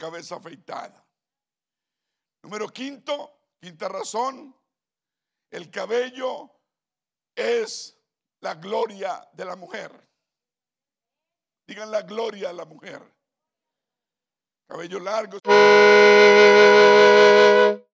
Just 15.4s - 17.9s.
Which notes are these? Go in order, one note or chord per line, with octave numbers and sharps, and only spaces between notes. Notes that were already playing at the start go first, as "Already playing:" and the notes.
G#3 B4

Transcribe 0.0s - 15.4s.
cabeza afeitada. Número quinto, quinta razón, el cabello es la gloria de la mujer. Digan la gloria a la mujer. Cabello largo